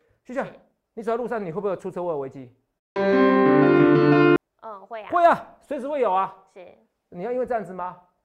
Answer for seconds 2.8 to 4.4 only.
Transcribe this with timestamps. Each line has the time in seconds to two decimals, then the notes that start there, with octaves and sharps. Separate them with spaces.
2.96 G3
3.12 C4
3.29 G3
3.46 D3
3.62 F4
3.79 D3
3.95 D3
4.12 F4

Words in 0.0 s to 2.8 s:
就像你走在路上，你会不会有出车祸的危机？